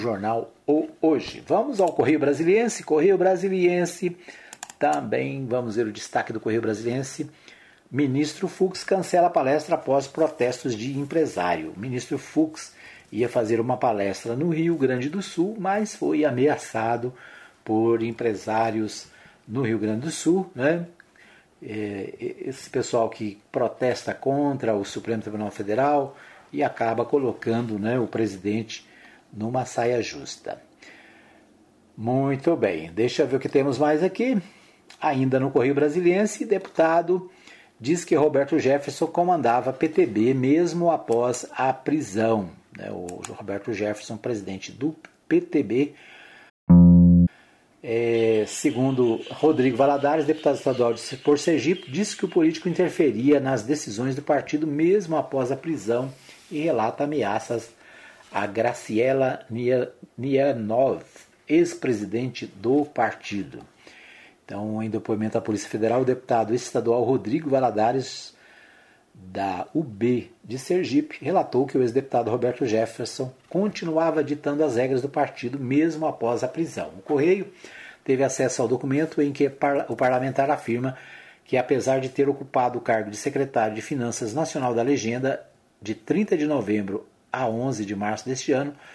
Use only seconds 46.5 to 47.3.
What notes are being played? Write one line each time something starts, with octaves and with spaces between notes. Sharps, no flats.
F2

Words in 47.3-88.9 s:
é, segundo Rodrigo Valadares, deputado estadual de por Sergipe, disse que o político interferia nas decisões do partido mesmo após a prisão e relata ameaças a Graciela Nianov, ex-presidente do partido. Então, em depoimento à Polícia Federal, o deputado estadual Rodrigo Valadares da UB de Sergipe relatou que o ex-deputado Roberto Jefferson continuava ditando as regras do partido mesmo após a prisão. O Correio teve acesso ao documento em que o parlamentar afirma que, apesar de ter ocupado o cargo de secretário de Finanças Nacional da Legenda de 30 de novembro a 11 de março deste ano,